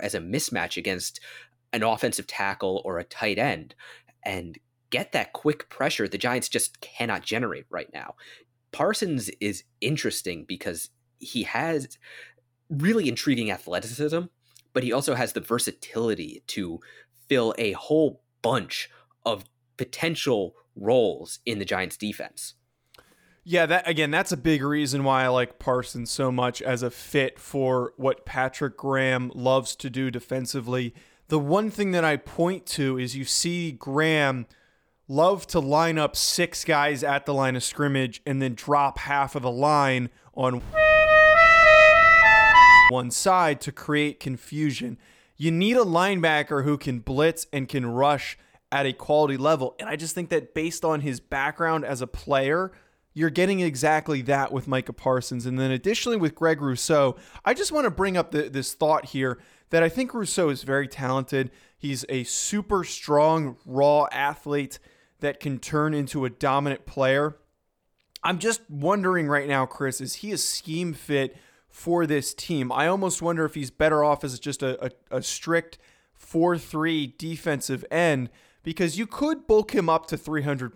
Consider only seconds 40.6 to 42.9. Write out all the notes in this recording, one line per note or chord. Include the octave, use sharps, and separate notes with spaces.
D#5
D#5
E5
D#5
E5
A5
B5